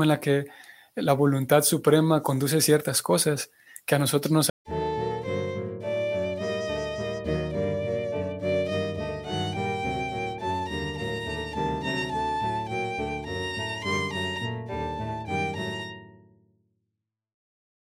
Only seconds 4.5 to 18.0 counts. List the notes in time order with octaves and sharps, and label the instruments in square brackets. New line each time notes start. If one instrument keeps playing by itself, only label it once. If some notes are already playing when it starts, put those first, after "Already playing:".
[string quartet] D#2 D#3 F#3 A3 A4
A#2 F#3 A#3
G2 D3 F#3 A#3 C5
A2 F#3 A#3
A2 F#3 A3 D5
F#2 F#3 A3
A2 G3 A#3 D#5
D2 D3 A3
A2 G3 A#3
D#2 D#3 F#3 A#3 D#5
G2 D3 G3 A#3 D5
A#2 F#3 A#3
F#2 D3 A3
F#2 D3 F#3 A#3 D5
G2 D#3 G3 A#3 D#5
D2 D3 A3 D#5
G2 D#3 F#3 A3 F#5
A#2 G3 A#3 G5
D2 C3 F#3 A#3
A2 F#3 A#3
F#2 F#3 A3 A5
D#2 D3 G3 A#3 A#5
A2 F#3 A#3 A#5
D#2 D3 A3
D2 C3 D#3 G3 A#3 A5
D2 C3 F#3 A3 A#5
D2 D3 A3 A5
A2 F#3 A3
A#2 F#3 A#3 G5
D2 D3 A3
F#2 F#3 A#3 A#5
A2 A3
F#2 D3 G3 A#3 C6
F#2 F#3 A3 A#5
A#2 A3
D#2 D3 G3 A5
A2 A3
F#2 D#3 G3 A#3 G5
A2 F#3 A3 A#5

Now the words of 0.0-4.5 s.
en la que la voluntad suprema conduce ciertas cosas que a nosotros nos